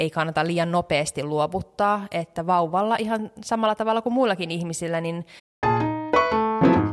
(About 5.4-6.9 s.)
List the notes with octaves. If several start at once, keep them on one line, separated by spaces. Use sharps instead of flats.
A#2 G#4 A5
D#4
B4 E5 C#6
A3
F3 F#3 A3 B3 C4 E4
G#2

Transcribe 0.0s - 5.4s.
ei kannata liian nopeasti luovuttaa. Että vauvalla ihan samalla tavalla kuin muillakin ihmisillä, niin